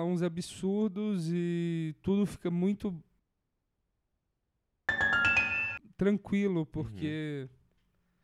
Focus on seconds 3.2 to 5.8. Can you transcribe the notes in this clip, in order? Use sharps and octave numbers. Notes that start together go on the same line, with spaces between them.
A6
G#6
F6
E7
D#7